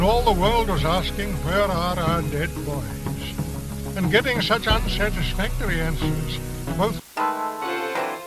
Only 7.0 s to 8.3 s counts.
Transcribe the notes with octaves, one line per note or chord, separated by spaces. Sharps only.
D#3 G#3 A3 B4 A5 C6 E6
C3 C#4 F4 A4 C5 F#5
E3 F#3 C4 D4